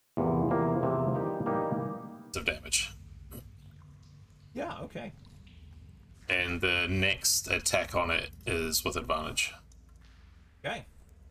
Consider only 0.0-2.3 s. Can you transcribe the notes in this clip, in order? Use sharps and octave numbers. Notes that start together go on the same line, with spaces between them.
E2 C3 F3 A#3
E2 C3 F3 A#3
E2 C3 F3 A#3
E3 G3 A#3 D#4 G4
E3 G3 A#3 D#4 G4